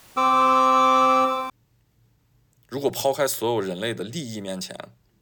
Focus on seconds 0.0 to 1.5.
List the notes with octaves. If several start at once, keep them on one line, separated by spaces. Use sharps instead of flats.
C4 D6 E6